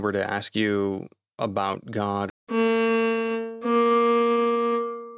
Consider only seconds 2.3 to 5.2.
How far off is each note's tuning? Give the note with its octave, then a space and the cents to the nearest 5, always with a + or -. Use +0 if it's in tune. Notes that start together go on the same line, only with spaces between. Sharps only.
A#3 -45
A#3 +10